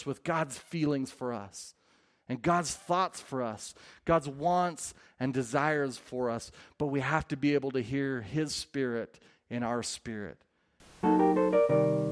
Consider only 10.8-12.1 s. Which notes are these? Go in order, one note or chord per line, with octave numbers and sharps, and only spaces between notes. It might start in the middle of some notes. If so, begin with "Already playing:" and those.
F#3 A#3 D#4 F#4 A4
G4 A#4
A4 C5
A#4 D5
C3 D#3 G3 A#4 D5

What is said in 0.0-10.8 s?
with God's feelings for us and God's thoughts for us, God's wants and desires for us. But we have to be able to hear His Spirit in our spirit.